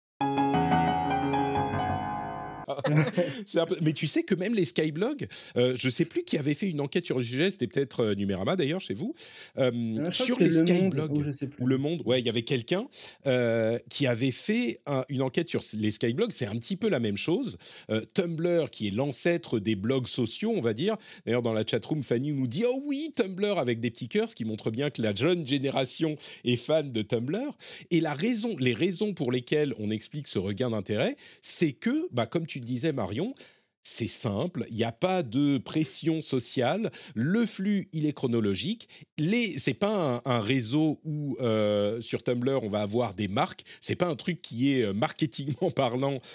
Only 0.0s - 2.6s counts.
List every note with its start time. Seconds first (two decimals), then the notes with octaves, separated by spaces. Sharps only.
0.20 C#3 G#5
0.37 C#3 G#5
0.54 E2 F#5
0.71 E2 F#5
0.88 E2 F#5
1.05 C#3
1.10 G5
1.22 C#3
1.33 G#5
1.39 C#3
1.55 G#1 G#5
1.73 G#1
1.79 F#5
1.89 G#1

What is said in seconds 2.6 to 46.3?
un peu... Mais tu sais que même les Skyblogs, euh, je sais plus qui avait fait une enquête sur le sujet, c'était peut-être euh, Numérama d'ailleurs chez vous, euh, sur les Skyblogs ou Le Monde. Ouais, il y avait quelqu'un qui avait fait une enquête sur les Skyblogs. C'est un petit peu la même chose. Tumblr, qui est l'ancêtre des blogs sociaux, on va dire. D'ailleurs, dans la chatroom, Fanny nous dit Oh oui, Tumblr avec des petits cœurs, ce qui montre bien que la jeune génération est fan de Tumblr. Et la raison, les raisons pour lesquelles on explique ce regain d'intérêt, c'est que, bah, comme tu le disais, Marion, c'est simple, il n'y a pas de pression sociale, le flux il est chronologique. Les, c'est pas un, réseau où euh, sur Tumblr on va avoir des marques, c'est pas un truc qui est euh, marketingment parlant